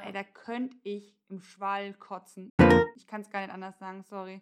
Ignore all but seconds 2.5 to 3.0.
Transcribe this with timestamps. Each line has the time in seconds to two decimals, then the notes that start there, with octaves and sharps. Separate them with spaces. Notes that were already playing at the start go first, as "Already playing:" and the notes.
2.59 F2 D3 F3 A#3 B4
2.70 A#4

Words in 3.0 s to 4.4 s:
Ich kann es gar nicht anders sagen, sorry.